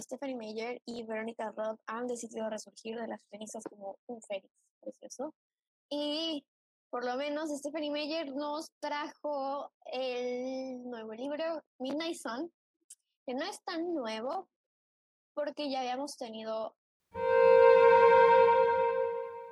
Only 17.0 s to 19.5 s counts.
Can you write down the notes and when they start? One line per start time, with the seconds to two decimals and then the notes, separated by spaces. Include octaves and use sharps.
17.17 A#4 C5